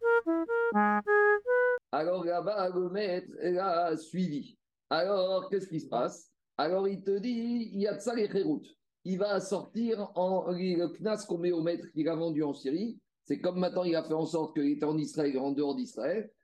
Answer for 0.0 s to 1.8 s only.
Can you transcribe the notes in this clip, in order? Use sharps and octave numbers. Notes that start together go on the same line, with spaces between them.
A#4
E4
A#4
G#3
G#4
B4